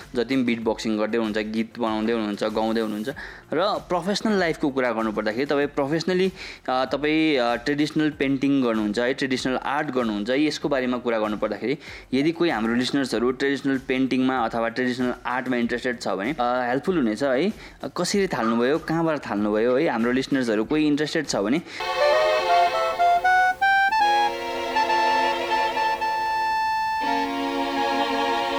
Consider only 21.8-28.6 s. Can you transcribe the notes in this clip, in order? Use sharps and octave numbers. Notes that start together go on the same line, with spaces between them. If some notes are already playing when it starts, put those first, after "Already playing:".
Already playing: F#4 A4 C5
D5
D#5
F5
E5
F5
F#5
G5
A5
C4 F4 A#4 C#5 E5 G#5
A5
A5
A5
A5
A5
A#3 C#4 F4 A#4
G#5
G#5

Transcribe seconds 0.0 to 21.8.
जति पनि बिट बक्सिङ गर्दै हुनुहुन्छ गीत बनाउँदै हुनुहुन्छ गाउँदै हुनुहुन्छ र प्रोफेसनल लाइफको कुरा गर्नुपर्दाखेरि तपाईँ प्रोफेसनली तपाईँ ट्रेडिसनल पेन्टिङ गर्नुहुन्छ है ट्रेडिसनल आर्ट गर्नुहुन्छ यसको बारेमा कुरा गर्नुपर्दाखेरि यदि कोही हाम्रो लिसनर्सहरू ट्रेडिसनल पेन्टिङमा अथवा ट्रेडिसनल आर्टमा इन्ट्रेस्टेड छ भने हेल्पफुल हुनेछ है कसरी थाल्नुभयो कहाँबाट थाल्नुभयो है हाम्रो लिसनर्सहरू कोही इन्ट्रेस्टेड छ भने